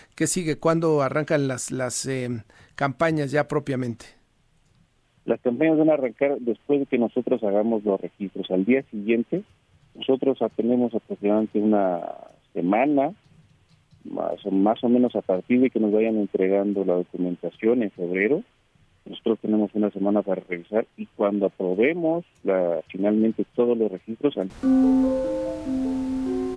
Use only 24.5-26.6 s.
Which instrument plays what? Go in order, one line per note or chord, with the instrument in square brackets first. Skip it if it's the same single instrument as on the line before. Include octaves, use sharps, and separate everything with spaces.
[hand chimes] C4
A4
C5
D#4
E5
C4
A4
C4
F#4